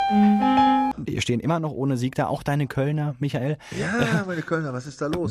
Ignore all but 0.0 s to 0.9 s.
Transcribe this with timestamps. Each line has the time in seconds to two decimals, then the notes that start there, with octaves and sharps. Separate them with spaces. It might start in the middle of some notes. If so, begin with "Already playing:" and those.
Already playing: G5
0.10 G#3
0.41 C4 G#5
0.57 G#5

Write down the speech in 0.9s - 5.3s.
stehen, die, stehen, immer noch ohne Sieg da. Auch deine Kölner, Michael. Ja, meine Kölner, was ist da los?